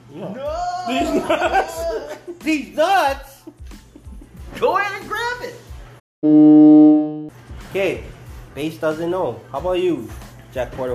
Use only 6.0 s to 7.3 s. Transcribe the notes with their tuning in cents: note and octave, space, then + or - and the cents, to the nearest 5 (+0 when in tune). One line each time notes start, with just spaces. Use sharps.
D#3 -40